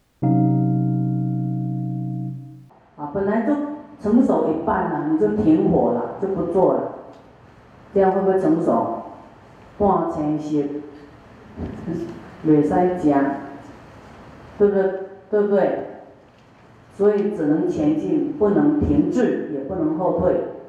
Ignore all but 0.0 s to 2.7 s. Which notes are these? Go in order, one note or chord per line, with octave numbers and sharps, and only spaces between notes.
C3 F#3 C#4 D#4 F5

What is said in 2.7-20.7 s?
啊，本来就成熟一半了，你就停火了，就不做了，这样会不会成熟？半成熟。没塞讲，对不对？对不对？所以只能前进，不能停滞，也不能后退。